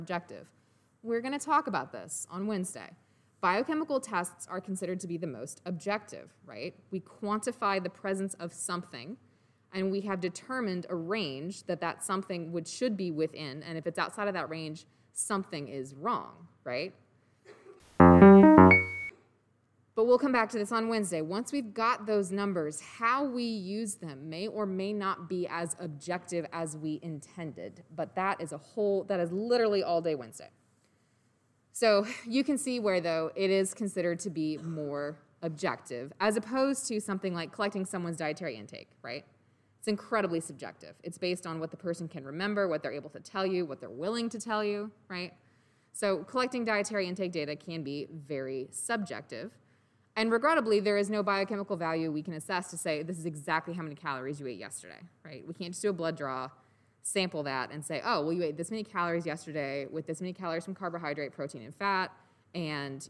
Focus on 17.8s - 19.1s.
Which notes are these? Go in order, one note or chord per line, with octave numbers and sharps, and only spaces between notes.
F2
G3
D#4
F#2
C#7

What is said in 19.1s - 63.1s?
but we'll come back to this on wednesday once we've got those numbers how we use them may or may not be as objective as we intended but that is a whole that is literally all day wednesday so you can see where though it is considered to be more objective as opposed to something like collecting someone's dietary intake right it's incredibly subjective. It's based on what the person can remember, what they're able to tell you, what they're willing to tell you, right? So collecting dietary intake data can be very subjective. And regrettably, there is no biochemical value we can assess to say this is exactly how many calories you ate yesterday, right? We can't just do a blood draw, sample that, and say, oh, well, you ate this many calories yesterday with this many calories from carbohydrate, protein, and fat, and